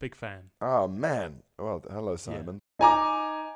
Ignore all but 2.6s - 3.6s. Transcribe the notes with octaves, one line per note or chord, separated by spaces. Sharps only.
D#4 G#5 A#5 D6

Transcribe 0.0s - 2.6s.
Big fan. Oh man. Well, hello, Simon.